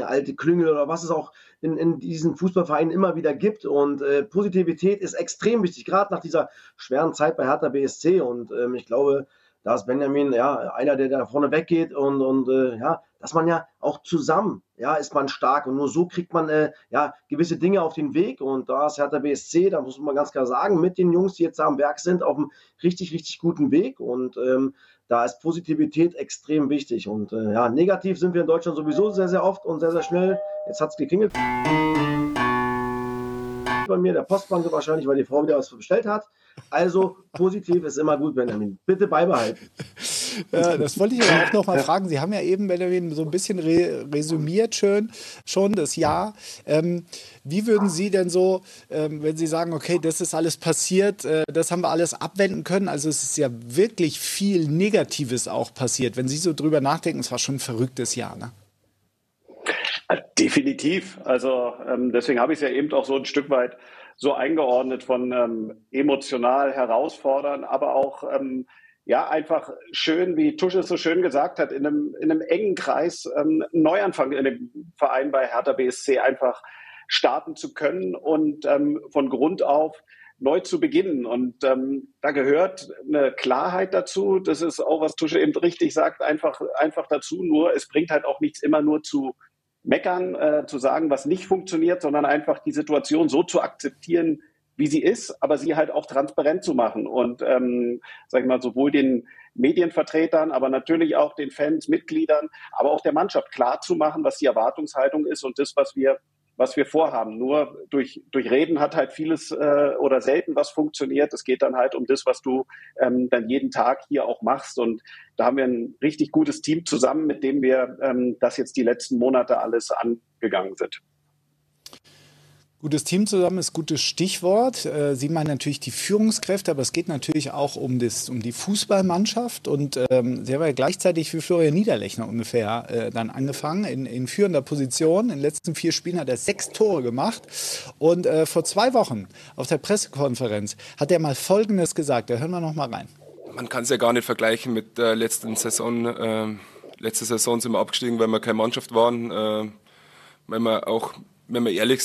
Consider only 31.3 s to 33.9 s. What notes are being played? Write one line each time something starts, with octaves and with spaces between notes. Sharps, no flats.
B2
D#3
D3
B2
B2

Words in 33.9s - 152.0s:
bei mir, der Postbank wahrscheinlich, weil die Frau wieder was bestellt hat. Also positiv ist immer gut, Benjamin. Bitte beibehalten. Ja, das wollte ich aber auch noch mal fragen. Sie haben ja eben, Benjamin, so ein bisschen re resümiert schön, schon das Jahr. Ähm, wie würden Sie denn so, ähm, wenn Sie sagen, okay, das ist alles passiert, äh, das haben wir alles abwenden können, also es ist ja wirklich viel Negatives auch passiert. Wenn Sie so drüber nachdenken, es war schon ein verrücktes Jahr, ne? Definitiv. Also ähm, deswegen habe ich es ja eben auch so ein Stück weit so eingeordnet von ähm, emotional herausfordern, aber auch ähm, ja, einfach schön, wie Tusche es so schön gesagt hat, in einem, in einem engen Kreis ähm, Neuanfang in dem Verein bei Hertha BSC einfach starten zu können und ähm, von Grund auf neu zu beginnen. Und ähm, da gehört eine Klarheit dazu. Das ist auch, was Tusche eben richtig sagt, einfach, einfach dazu. Nur es bringt halt auch nichts immer nur zu meckern, äh, zu sagen, was nicht funktioniert, sondern einfach die Situation so zu akzeptieren, wie sie ist, aber sie halt auch transparent zu machen und, ähm, sag ich mal, sowohl den Medienvertretern, aber natürlich auch den Fans, Mitgliedern, aber auch der Mannschaft klar zu machen, was die Erwartungshaltung ist und das, was wir was wir vorhaben. Nur durch, durch Reden hat halt vieles äh, oder selten was funktioniert. Es geht dann halt um das, was du ähm, dann jeden Tag hier auch machst. Und da haben wir ein richtig gutes Team zusammen, mit dem wir ähm, das jetzt die letzten Monate alles angegangen sind. Gutes Team zusammen ist gutes Stichwort. Äh, Sie meinen natürlich die Führungskräfte, aber es geht natürlich auch um, das, um die Fußballmannschaft. Und ähm, Sie haben ja gleichzeitig für Florian Niederlechner ungefähr äh, dann angefangen, in, in führender Position. In den letzten vier Spielen hat er sechs Tore gemacht. Und äh, vor zwei Wochen auf der Pressekonferenz hat er mal Folgendes gesagt. Da hören wir noch mal rein. Man kann es ja gar nicht vergleichen mit der letzten Saison. Äh, letzte Saison sind wir abgestiegen, weil wir keine Mannschaft waren. Äh, weil wir auch wenn man ehrlich